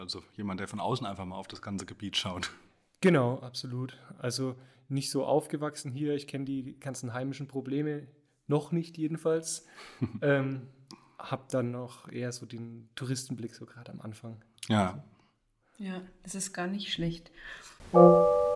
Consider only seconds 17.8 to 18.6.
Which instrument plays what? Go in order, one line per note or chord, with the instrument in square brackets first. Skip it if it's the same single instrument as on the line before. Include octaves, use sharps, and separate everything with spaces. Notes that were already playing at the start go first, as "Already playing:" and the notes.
[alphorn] F3 [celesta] B4 D5 G#5 D6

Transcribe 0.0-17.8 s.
Also jemand, der von außen einfach mal auf das ganze Gebiet schaut. Genau, absolut. Also nicht so aufgewachsen hier. Ich kenne die ganzen heimischen Probleme noch nicht jedenfalls. ähm, hab dann noch eher so den Touristenblick so gerade am Anfang. Ja. Ja, das ist gar nicht schlecht.